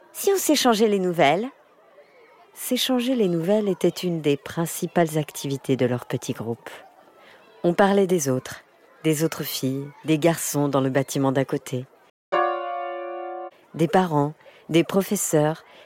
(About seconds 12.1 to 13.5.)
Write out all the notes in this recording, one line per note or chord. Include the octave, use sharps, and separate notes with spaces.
F4 C#5 D5 F#5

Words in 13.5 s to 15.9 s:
des parents, des professeurs